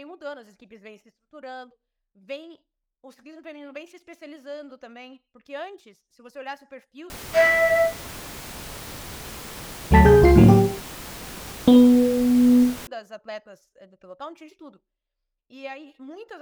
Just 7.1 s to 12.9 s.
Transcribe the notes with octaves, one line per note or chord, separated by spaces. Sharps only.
E5
D2 F#3 A3 A5 B6
C3 G#4 G6
C#2 F4 C7
A2 D3 D#3 F#3 A#3
G4
B3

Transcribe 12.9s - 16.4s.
das atletas eh, do pelotão, tinha de tudo. E aí, muitas